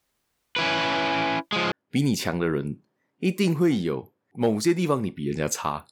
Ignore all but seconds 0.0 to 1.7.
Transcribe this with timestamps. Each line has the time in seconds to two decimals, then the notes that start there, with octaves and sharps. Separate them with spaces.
0.56 C#4 E4 B4
1.52 F3 G#3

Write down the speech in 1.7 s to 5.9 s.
比你强的人，一定会有某些地方你比人家差。